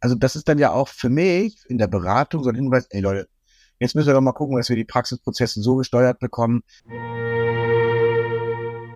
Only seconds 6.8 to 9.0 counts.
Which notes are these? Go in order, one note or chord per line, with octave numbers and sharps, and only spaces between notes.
A#2 A#4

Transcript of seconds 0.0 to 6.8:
Also das ist dann ja auch für mich in der Beratung so ein Hinweis, ey Leute, jetzt müssen wir doch mal gucken, dass wir die Praxisprozesse so gesteuert bekommen,